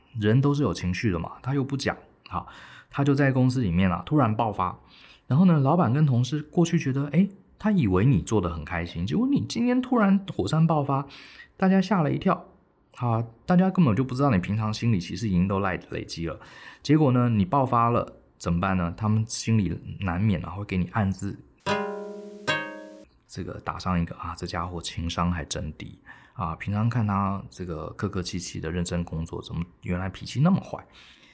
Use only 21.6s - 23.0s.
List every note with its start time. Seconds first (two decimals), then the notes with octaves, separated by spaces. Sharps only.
21.66 G3 G#3 F4
22.48 D#4 C5 C#5